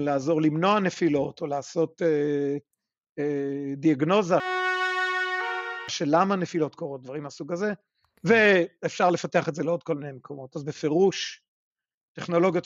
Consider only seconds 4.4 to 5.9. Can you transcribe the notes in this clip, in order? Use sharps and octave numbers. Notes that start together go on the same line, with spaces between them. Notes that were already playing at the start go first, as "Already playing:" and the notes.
Already playing: F#4
A#4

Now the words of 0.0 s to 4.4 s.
לעזור למנוע נפילות, או לעשות דיאגנוזה